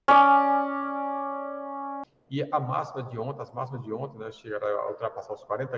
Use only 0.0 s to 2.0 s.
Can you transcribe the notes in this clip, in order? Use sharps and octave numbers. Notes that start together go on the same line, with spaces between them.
C#4 D5